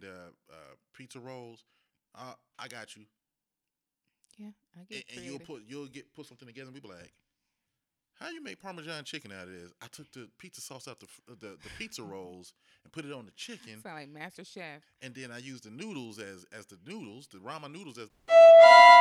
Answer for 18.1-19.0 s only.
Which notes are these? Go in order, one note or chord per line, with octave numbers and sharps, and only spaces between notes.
E5
F5 B5